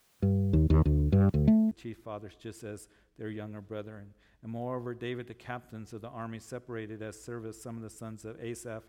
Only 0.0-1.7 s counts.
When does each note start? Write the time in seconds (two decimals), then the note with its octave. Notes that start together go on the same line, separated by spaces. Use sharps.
0.22 G2
0.53 D#2
0.70 D#2
0.85 D2
1.12 G2
1.34 D2
1.48 A3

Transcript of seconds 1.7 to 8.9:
chief fathers, just as their younger brethren. And moreover, David, the captains of the army, separated as service some of the sons of Asaph,